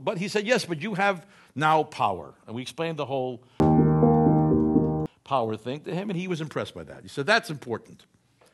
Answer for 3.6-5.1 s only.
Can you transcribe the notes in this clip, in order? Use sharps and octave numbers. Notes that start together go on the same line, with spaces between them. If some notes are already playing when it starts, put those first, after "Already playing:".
Already playing: D#2 D#3
D#3
A#3
D#3
D#2
D#3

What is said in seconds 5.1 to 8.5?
power thing to him, and he was impressed by that. He said, that's important.